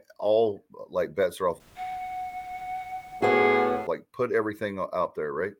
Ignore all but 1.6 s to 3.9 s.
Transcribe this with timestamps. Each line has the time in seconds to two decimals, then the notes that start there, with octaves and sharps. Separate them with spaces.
1.77 F#5
3.22 A2 B3 F#4 G#4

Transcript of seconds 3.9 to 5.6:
Like put everything out there, right?